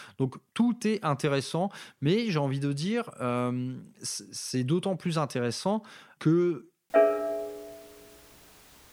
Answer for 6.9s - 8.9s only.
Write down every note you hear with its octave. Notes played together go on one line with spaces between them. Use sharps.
D4 G#4 A#4 B4 C#5 E5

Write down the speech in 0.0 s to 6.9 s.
Donc tout est intéressant, mais j'ai envie de dire c'est d'autant plus intéressant que